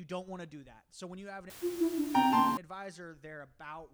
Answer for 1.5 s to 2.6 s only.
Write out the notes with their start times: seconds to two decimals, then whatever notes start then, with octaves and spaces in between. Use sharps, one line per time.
1.62 F4
1.80 E4
1.97 D4
2.14 C4 G5 A#5
2.32 A#3 A5 C6